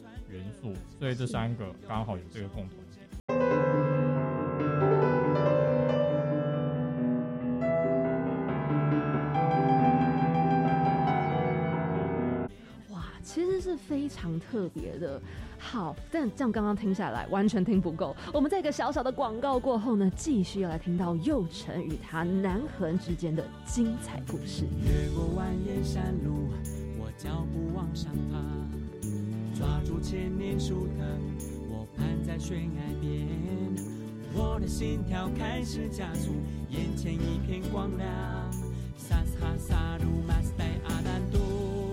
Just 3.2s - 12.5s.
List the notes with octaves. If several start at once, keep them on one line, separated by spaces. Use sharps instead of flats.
E2 C5
B4
D3 C5
D3
E2
F#2
D3
D3
F#2 G4
A4
E2 B4
D3
D5
D3 C5
E2
E2 D5
D3
D3
E2
E2
B2
B2
E2
E3 E5
C3
C2
C2
D2
D3
D3
D2
E3 G5
G5
C3
G5
E2
G5
E2 G5
G5
E3
G5
C3
G5
D2 G5
D2 G5
F#2 F#5
E3
E3
F#2
C2
B2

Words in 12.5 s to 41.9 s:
哇，其实是非常特别的。好，但这样刚刚听下来完全听不够。我们在一个小小的广告过后呢，继续要来听到佑成与他南横之间的精彩故事。越过蜿蜒山路，我脚步往上爬，抓住千年树藤，我攀在悬崖边，我的心跳开始加速，眼前一片光亮。萨哈萨鲁马斯。